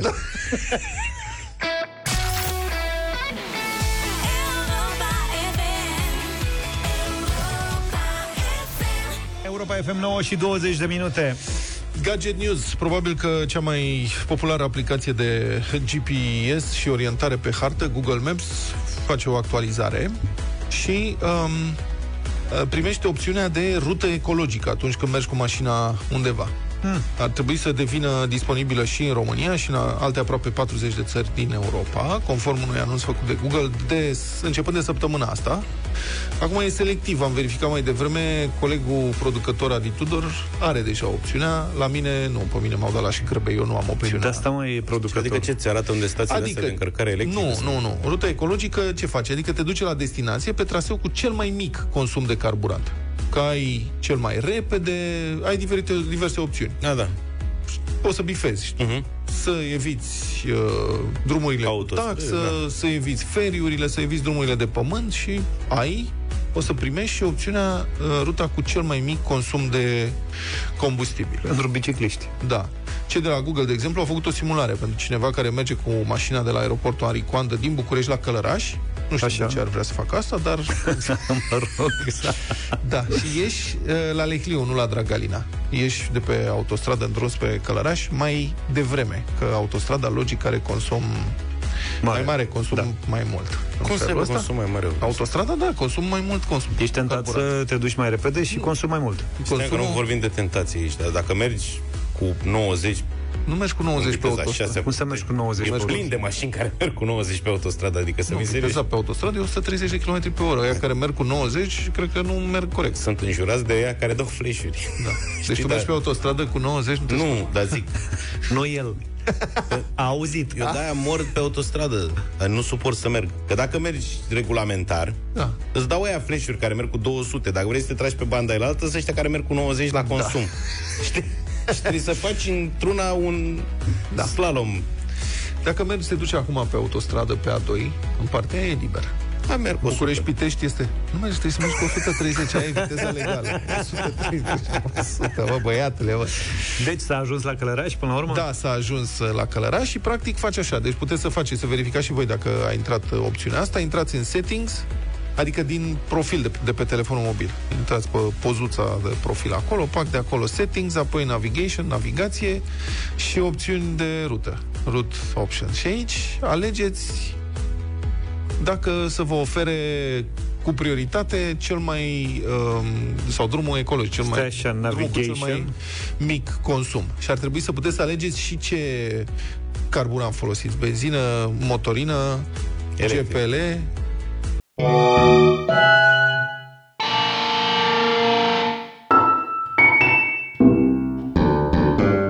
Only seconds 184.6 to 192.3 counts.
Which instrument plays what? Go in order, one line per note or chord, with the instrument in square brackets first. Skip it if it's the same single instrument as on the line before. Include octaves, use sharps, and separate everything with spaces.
[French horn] B2 [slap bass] D3 [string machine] D#5 D6
[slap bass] D#2 [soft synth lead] F#4
[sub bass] C3 [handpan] E5 [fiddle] G#5 F#6
[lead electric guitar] A#3 A4
[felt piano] E6
C#7
E7
C2
[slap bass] D2
D2
G2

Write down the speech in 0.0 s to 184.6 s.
Da. Europa FM 9 și 20 de minute. Gadget News, probabil că cea mai populară aplicație de GPS și orientare pe hartă, Google Maps, face o actualizare și um, primește opțiunea de rută ecologică atunci când mergi cu mașina undeva. Hmm. Ar trebui să devină disponibilă și în România și în alte aproape 40 de țări din Europa, conform unui anunț făcut de Google de, începând de săptămâna asta. Acum e selectiv, am verificat mai devreme, colegul producător Adi Tudor are deja opțiunea, la mine nu, pe mine m-au dat la și grăbe, eu nu am opțiunea. De asta mai e producător. Adică ce ți arată unde stațiile Adică- astea de încărcare electrică? Nu, sau- nu, nu. Ruta ecologică ce face? Adică te duce la destinație pe traseu cu cel mai mic consum de carburant. Că ai cel mai repede, ai diferite, diverse opțiuni. Da, da. Poți să bifezi, știi? Mhm. Să eviți uh, drumurile Autos, cu taxă, da. să eviți feriurile, să eviți drumurile de pământ și ai o să primești și opțiunea uh, ruta cu cel mai mic consum de combustibil. Pentru bicicliști. Da. Cei de la Google, de exemplu, au făcut o simulare pentru cineva care merge cu mașina de la aeroportul Henri Coandă din București la Călăraș. Nu știu Așa. de ce ar vrea să facă asta, dar... mă rog, da, și ieși uh, la Lecliu, nu la Dragalina. Ieși de pe autostradă în drum spre Călăraș mai devreme, că autostrada logic are consum mare. mai mare, consum da. mai mult. În Cum să felul aibă ăsta, consum mai mare? Autostrada, da, consum mai mult consum. Ești tentat să te duci mai repede și consumi mai mult. Stai că nu vorbim de tentații aici, dar dacă mergi cu 90 Nu mergi cu 90 pe autostradă. Cum să mergi cu 90 E pe plin autostradă? de mașini care merg cu 90 pe autostradă, adică să Nu, fii serios. viteza pe autostradă e 130 de km pe oră. Aia care merg cu 90, cred că nu merg corect. Sunt înjurați de ea care dau flash-uri. Da. Deci tu mergi pe autostradă cu 90, nu te Nu, dar zic, Nu el. A auzit. eu de-aia mor pe autostradă, dar nu suport să merg. Că dacă mergi regulamentar, Da. îți dau aia flash-uri care merg cu 200. Dacă vrei să te tragi pe banda elaltă, să ăștia care merg cu 90 la consum. Știi? Și trebuie să faci într-una un da. slalom. Dacă mergi, te duci acum pe autostradă pe A2, în partea aia e liber. Da, merg cu București Pitești este... Nu mergi, trebuie să mergi cu 130, aia e viteza legală. 130, 100, bă, băiatule, bă. Deci s-a ajuns la Călăraș până la urmă? Da, s-a ajuns uh, la Călăraș și practic face așa. Deci puteți să faceți, să verificați și voi dacă a intrat uh, opțiunea asta. Intrați în settings, adică din profil de, de pe telefonul mobil. Intrați pe pozuța de profil acolo, pac de acolo settings, apoi navigation, navigație și opțiuni de rută, route options. Și aici alegeți dacă să vă ofere cu prioritate cel mai um, sau drumul ecologic, cel mai Stai așa, drumul cu cel mai navigation. mic consum. Și ar trebui să puteți să alegeți și ce carburant folosiți. Benzină, motorină, Electric. GPL,